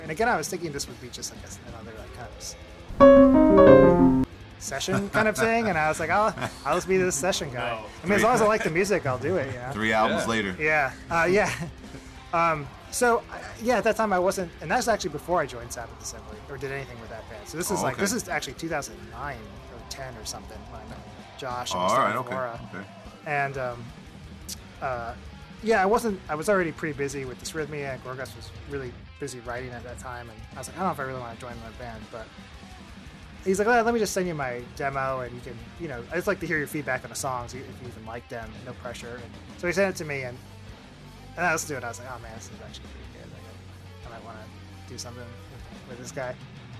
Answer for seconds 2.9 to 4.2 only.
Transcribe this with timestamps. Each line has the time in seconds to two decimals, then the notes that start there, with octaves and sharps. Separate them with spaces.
3.00 C4 C#5
3.16 C4
3.34 D#4
3.50 G3
3.57 C#5
3.66 C#3 C5
3.83 F3
3.99 C3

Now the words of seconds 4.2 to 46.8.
session kind of thing, and I was like, I'll I'll just be this session guy. No. I mean, as long as I like the music, I'll do it. You know? Three albums Yeah. later. Yeah, uh, yeah. Um, so yeah, at that time I wasn't, and that's actually before I joined Sabbath Assembly or did anything with that band. So this is Oh, like okay. this is actually 2009 or 10 or something when I met Josh Oh, and all right, okay. Vaura. okay. And um, uh, yeah, I wasn't. I was already pretty busy with Dysrhythmia, and Gorguts was really busy writing at that time. And I was like, I don't know if I really want to join my band, but he's like, let me just send you my demo, and you can, you know, I just like to hear your feedback on the songs if you even like them. No pressure." And so he sent it to me, and and I listened to it. I was like, "Oh man, this is actually pretty good. Like, I, I might want to do something with, with this guy."